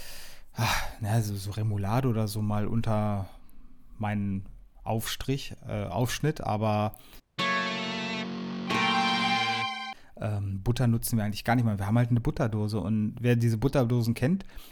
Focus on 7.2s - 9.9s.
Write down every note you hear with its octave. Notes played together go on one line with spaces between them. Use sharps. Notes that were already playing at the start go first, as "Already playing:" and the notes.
F#3 A3 A#3 C#5
A#2 A3 A#4 G5 C6